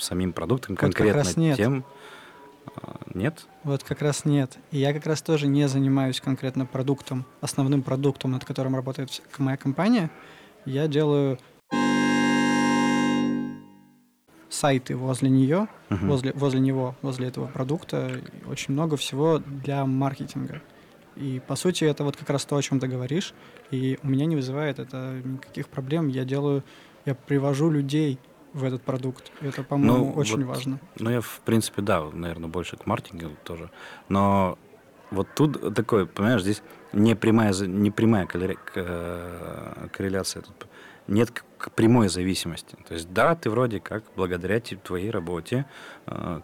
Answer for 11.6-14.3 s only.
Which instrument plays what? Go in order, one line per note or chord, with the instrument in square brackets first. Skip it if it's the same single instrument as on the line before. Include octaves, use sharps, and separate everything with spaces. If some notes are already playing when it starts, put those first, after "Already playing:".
[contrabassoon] G1 [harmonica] C5 G#5 A#5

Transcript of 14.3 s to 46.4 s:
сайты возле нее, uh-huh. возле, возле него, возле этого продукта. Очень много всего для маркетинга. И по сути это вот как раз то, о чем ты говоришь. И у меня не вызывает это никаких проблем. Я делаю я привожу людей в этот продукт. Это, по-моему, ну, очень вот, важно. Ну, я, в принципе, да, наверное, больше к маркетингу тоже. Но вот тут такое, понимаешь, здесь не прямая, не прямая э, корреляция. Тут нет прямой зависимости. То есть, да, ты вроде как благодаря твоей работе э,